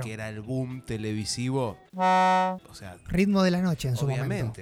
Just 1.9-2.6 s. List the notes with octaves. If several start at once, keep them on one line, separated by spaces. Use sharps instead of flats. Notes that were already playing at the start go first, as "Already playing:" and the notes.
F#3